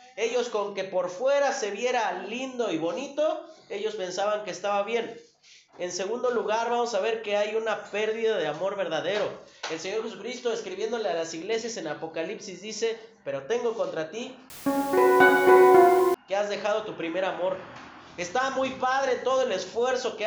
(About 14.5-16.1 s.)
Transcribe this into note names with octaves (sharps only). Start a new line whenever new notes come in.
C#4
F#4 B4
C#4 F#5
F#4 B4
F4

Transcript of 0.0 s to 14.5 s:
Ellos con que por fuera se viera lindo y bonito, ellos pensaban que estaba bien. En segundo lugar, vamos a ver que hay una pérdida de amor verdadero. El Señor Jesucristo, escribiéndole a las iglesias en Apocalipsis, dice, pero tengo contra ti